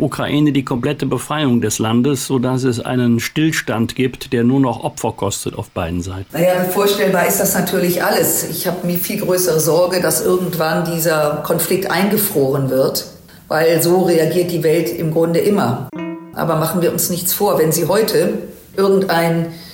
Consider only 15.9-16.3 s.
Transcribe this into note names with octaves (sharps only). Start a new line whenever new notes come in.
F3 D#4 E4